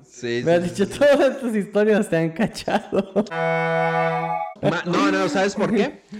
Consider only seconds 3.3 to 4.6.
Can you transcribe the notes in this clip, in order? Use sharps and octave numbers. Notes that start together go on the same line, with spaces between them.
E3 E5 F#5 D6
G#5